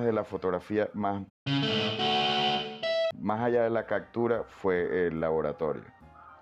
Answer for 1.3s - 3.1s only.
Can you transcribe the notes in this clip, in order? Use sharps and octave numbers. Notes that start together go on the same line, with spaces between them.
C#3
G#2 A3
A3 F#4
E5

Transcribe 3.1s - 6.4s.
más allá de la captura, fue el laboratorio.